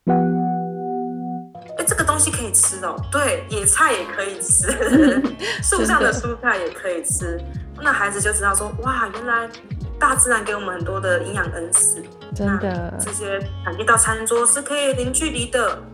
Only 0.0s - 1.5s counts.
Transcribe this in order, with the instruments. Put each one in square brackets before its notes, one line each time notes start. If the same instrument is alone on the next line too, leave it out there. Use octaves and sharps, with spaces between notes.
[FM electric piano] F3 B3 G4 F#5